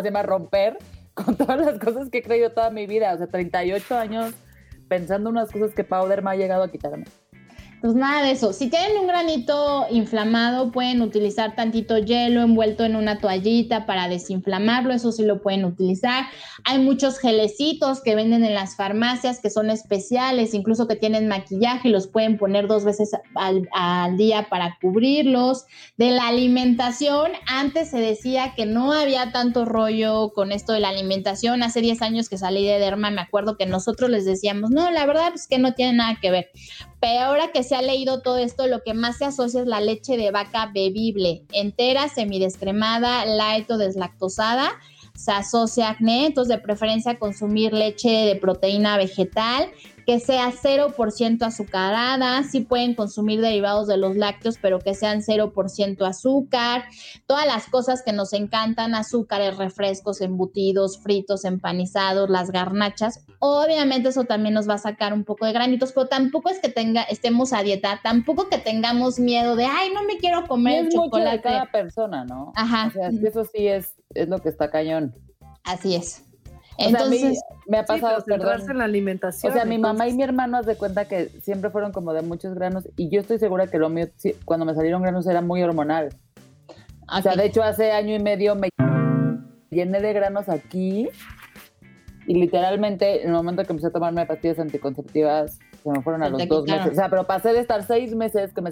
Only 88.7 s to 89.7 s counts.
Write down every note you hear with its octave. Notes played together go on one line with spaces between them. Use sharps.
C3 D#3 A#3 C4 C#4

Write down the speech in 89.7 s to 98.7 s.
llené de granos aquí y literalmente en el momento que empecé a tomarme pastillas anticonceptivas se me fueron a los dos meses. O sea, pero pasé de estar seis meses que me